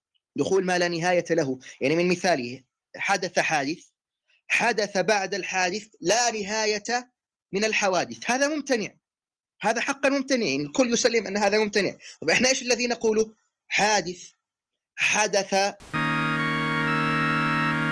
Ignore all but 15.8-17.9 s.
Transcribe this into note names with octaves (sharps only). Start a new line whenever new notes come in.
D#3 A#3 C#4 D#6
C#6
E6